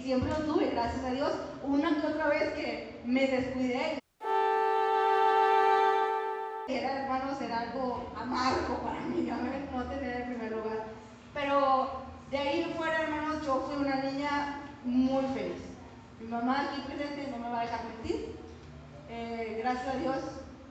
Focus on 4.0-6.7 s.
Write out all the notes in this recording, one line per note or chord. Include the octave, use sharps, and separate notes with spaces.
G4 A4